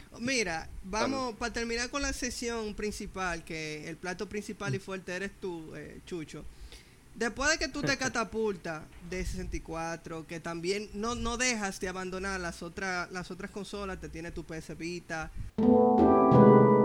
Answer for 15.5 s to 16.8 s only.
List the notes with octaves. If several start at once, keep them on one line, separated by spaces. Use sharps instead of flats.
A3 B3
C4 C#4 E4 G4
C3 D#3 G#3 A3 D#4 B4